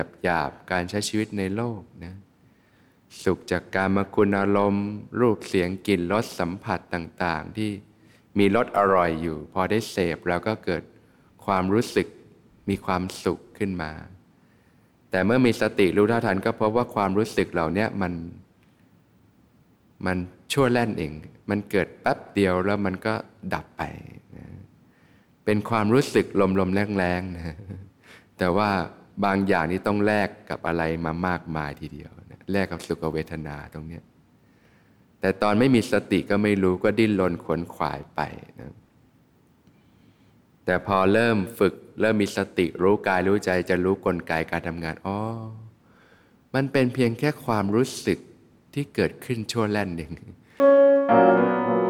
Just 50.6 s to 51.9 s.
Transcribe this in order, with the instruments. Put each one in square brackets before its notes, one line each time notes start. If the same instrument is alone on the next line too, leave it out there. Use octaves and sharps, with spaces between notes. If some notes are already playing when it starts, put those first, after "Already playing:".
Already playing: [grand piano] C#4
A#2 F#3 A#3 C#4
B3
A#2 F#3 A#3